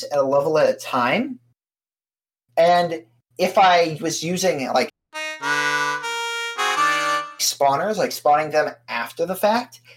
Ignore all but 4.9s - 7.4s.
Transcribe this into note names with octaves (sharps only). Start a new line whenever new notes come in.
D#4
D3 B4
A#4
C4 F#4 G#4
D#3 D4 D5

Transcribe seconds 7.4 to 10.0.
spawners, like spawning them after the fact,